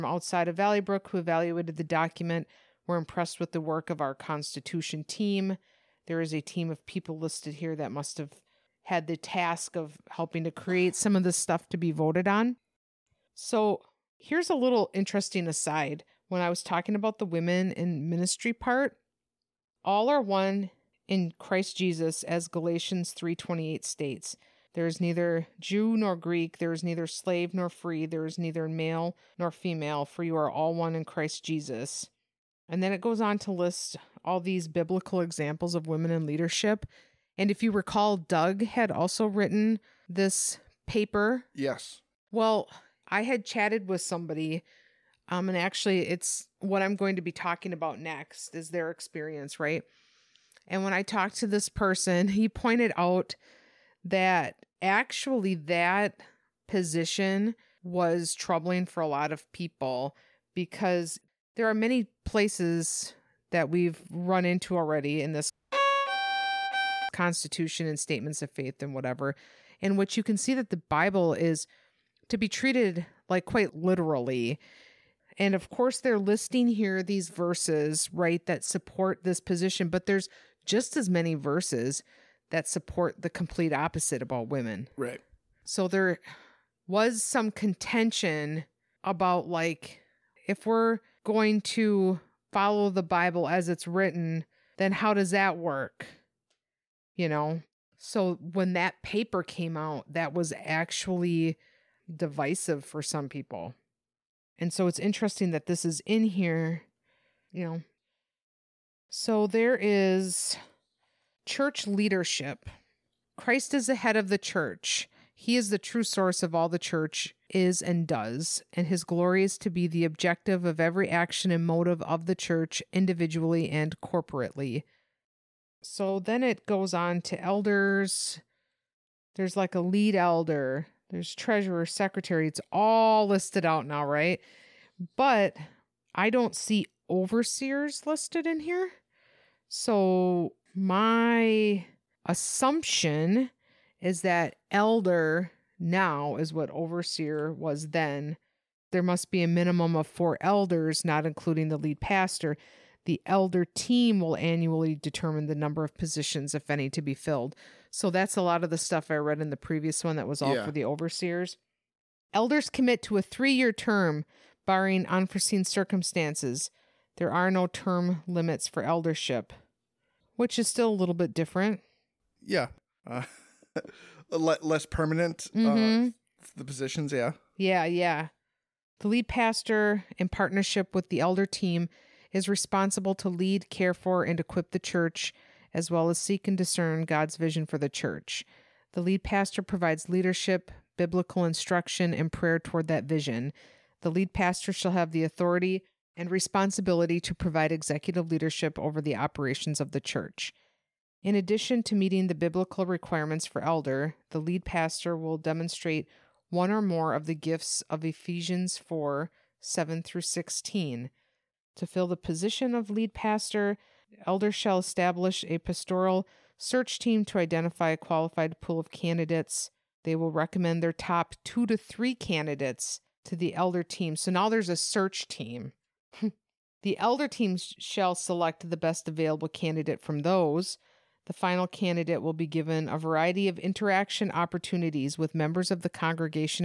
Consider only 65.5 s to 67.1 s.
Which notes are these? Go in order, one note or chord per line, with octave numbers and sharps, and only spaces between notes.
C#5
G5
G5